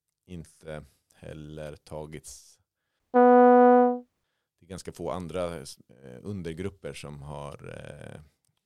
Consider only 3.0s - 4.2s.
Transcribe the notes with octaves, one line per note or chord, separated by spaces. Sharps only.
B3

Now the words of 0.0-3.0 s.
inte heller tagits